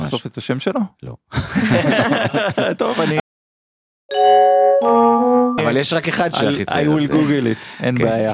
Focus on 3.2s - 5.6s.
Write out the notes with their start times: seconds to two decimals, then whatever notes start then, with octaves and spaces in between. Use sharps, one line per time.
4.11 G#4 C#5 F#5
4.82 A#3 G#5 D6
5.18 B3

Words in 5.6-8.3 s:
אבל יש רק אחד שהכי I צעיר. will אז, אה, google it, אין כן, בעיה.